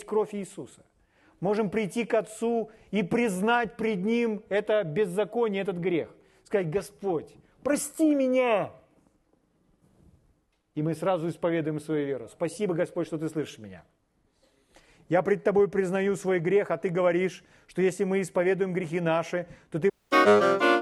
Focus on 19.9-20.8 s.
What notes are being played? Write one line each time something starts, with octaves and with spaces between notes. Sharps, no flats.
A#3 C#4 D#4 F#4
G#2
C3 F3 G3
A#3 C#4 D4 F4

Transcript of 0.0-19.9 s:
кровь Иисуса. Можем прийти к Отцу и признать пред Ним это беззаконие, этот грех. Сказать, Господь, прости меня, и мы сразу исповедуем свою веру. Спасибо, Господь, что ты слышишь меня. Я пред тобой признаю свой грех, а ты говоришь, что если мы исповедуем грехи наши, то ты,